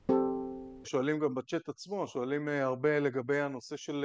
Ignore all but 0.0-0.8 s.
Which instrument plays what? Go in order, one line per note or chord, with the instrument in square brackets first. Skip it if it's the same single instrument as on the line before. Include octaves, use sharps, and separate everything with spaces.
[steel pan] C4 G4 A4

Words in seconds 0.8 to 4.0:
שואלים גם בצ'אט עצמו, שואלים אה, הרבה לגבי הנושא של,